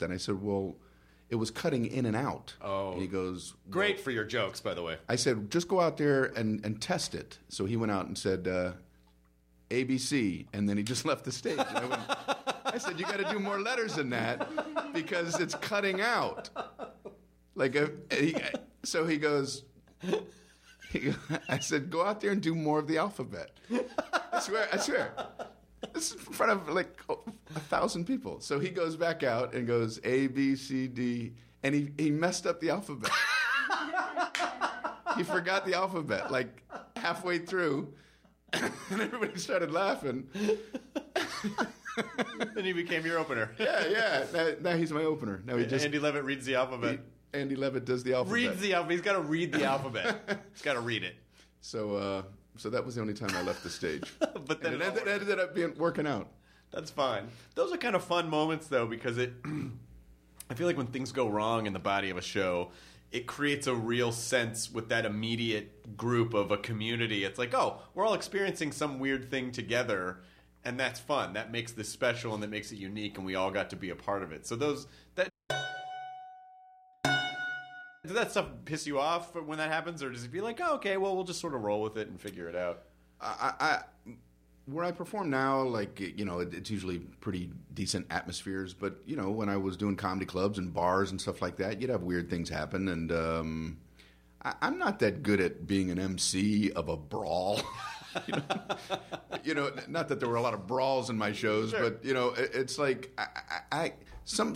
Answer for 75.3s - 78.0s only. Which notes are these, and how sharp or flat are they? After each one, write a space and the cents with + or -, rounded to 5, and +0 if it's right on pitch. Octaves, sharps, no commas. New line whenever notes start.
F#5 +15
F#5 -15